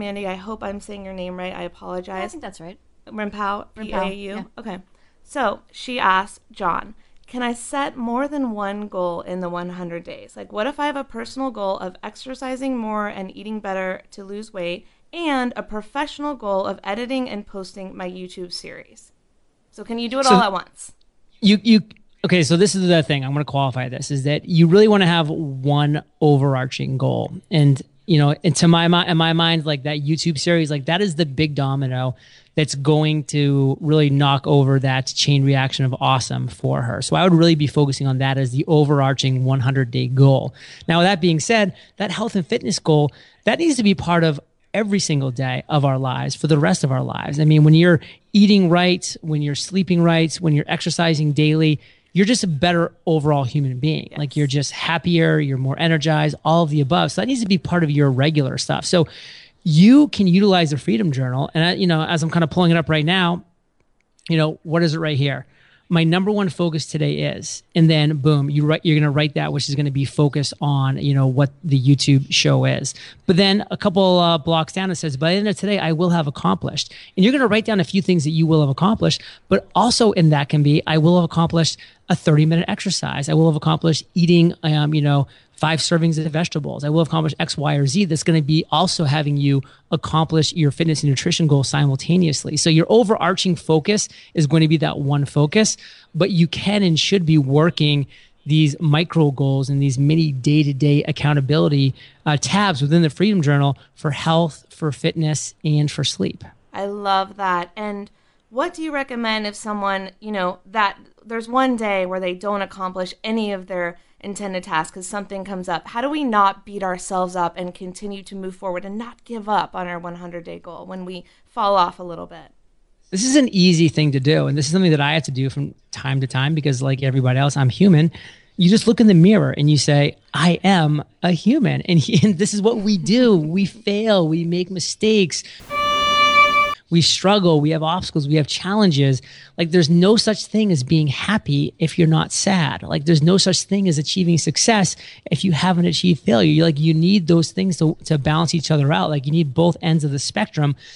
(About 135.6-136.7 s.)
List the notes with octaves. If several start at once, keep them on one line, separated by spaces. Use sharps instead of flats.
D5